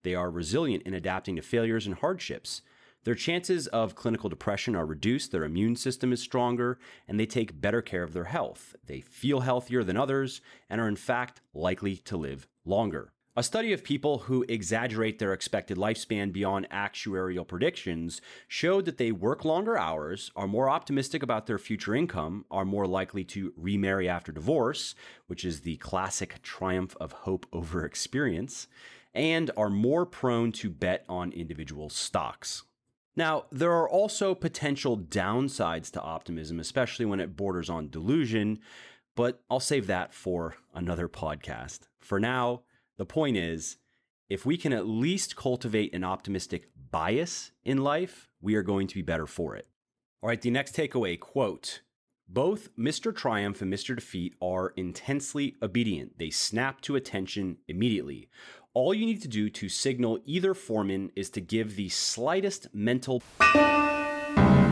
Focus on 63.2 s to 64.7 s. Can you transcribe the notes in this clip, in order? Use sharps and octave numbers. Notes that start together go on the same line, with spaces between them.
D6 F#6 A#6 D#7 E7
D4
F#1 C2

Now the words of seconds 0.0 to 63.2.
They are resilient in adapting to failures and hardships. Their chances of clinical depression are reduced, their immune system is stronger, and they take better care of their health. They feel healthier than others and are in fact likely to live longer. A study of people who exaggerate their expected lifespan beyond actuarial predictions showed that they work longer hours, are more optimistic about their future income, are more likely to remarry after divorce, which is the classic triumph of hope over experience, and are more prone to bet on individual stocks. Now, there are also potential downsides to optimism, especially when it borders on delusion, but I'll save that for another podcast. For now, the point is if we can at least cultivate an optimistic bias in life, we are going to be better for it. All right, the next takeaway quote both Mr. Triumph and Mr. Defeat are intensely obedient. They snap to attention immediately. All you need to do to signal either foreman is to give the slightest mental